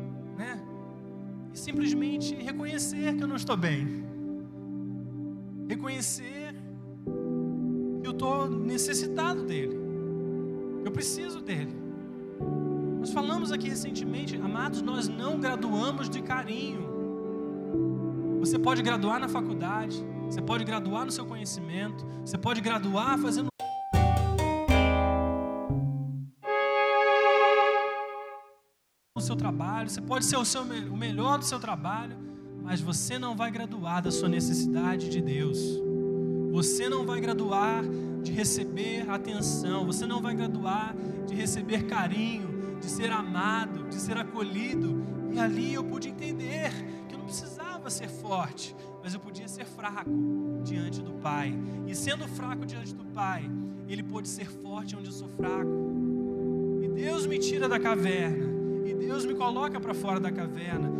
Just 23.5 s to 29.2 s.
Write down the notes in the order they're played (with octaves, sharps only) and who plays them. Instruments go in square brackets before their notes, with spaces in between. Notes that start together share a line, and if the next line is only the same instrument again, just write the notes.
[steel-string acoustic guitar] G5
[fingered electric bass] E2 A2 F#3 [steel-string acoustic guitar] D4 F#4 G4
[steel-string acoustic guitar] G4
D#4
[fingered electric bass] D#2 [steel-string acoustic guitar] G#3 E4 D5 [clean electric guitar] C4 G5
[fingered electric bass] C#3
[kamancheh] G#4 C#5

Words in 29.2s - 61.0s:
o seu trabalho, você pode ser o, seu, o melhor do seu trabalho, mas você não vai graduar da sua necessidade de Deus. Você não vai graduar de receber atenção, você não vai graduar de receber carinho, de ser amado, de ser acolhido. E ali eu pude entender que eu não precisava ser forte, mas eu podia ser fraco diante do Pai. E sendo fraco diante do Pai, Ele pôde ser forte onde eu sou fraco. E Deus me tira da caverna. E Deus me coloca para fora da caverna.